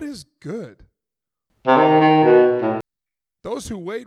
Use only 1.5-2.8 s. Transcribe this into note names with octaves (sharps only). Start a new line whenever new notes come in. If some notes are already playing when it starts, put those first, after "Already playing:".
C3
D#3
D#3
B2
A2